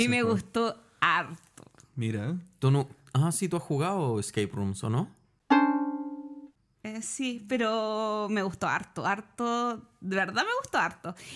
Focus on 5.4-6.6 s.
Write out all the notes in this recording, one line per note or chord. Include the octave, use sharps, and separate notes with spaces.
C#4 D4 C5